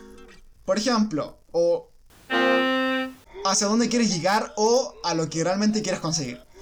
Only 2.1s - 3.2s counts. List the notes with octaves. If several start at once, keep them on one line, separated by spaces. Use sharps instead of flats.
A#2 F3 C4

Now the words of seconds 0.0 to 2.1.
Por ejemplo, o